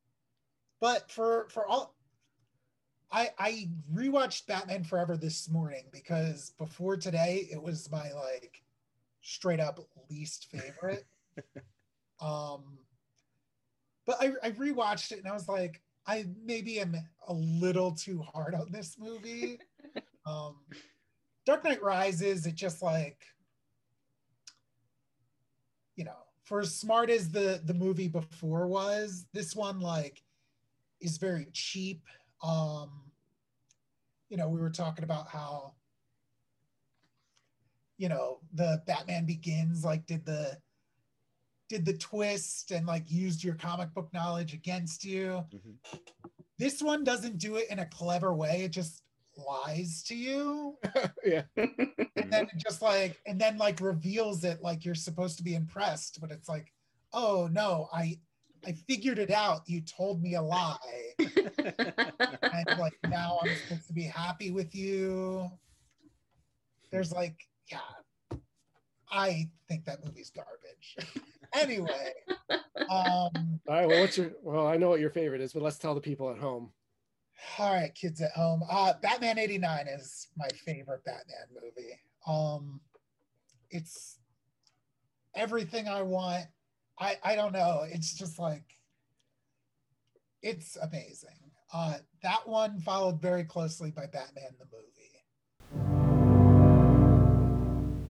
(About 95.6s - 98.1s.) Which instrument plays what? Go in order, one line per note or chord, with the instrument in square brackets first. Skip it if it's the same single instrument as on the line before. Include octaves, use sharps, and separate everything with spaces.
[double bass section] B1 G2 B2 D3 F3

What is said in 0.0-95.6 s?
but for for all. I, I rewatched Batman Forever this morning because before today it was my like straight up least favorite. um but I, I rewatched it and I was like, I maybe am a little too hard on this movie. um, Dark Knight Rises, it just like, you know, for as smart as the the movie before was, this one like is very cheap. Um, you know, we were talking about how, you know, the Batman Begins like did the did the twist and like used your comic book knowledge against you. Mm-hmm. This one doesn't do it in a clever way. It just lies to you. yeah. and then it just like and then like reveals it like you're supposed to be impressed, but it's like, oh no, I I figured it out. You told me a lie. and like now I'm supposed to be happy with you. There's like, yeah. I think that movie's garbage. anyway, um, All right. Well, what's your? Well, I know what your favorite is, but let's tell the people at home. All right, kids at home. Uh, Batman 89 is my favorite Batman movie. Um, it's everything I want. I, I don't know. It's just like, it's amazing. Uh, that one followed very closely by Batman the movie.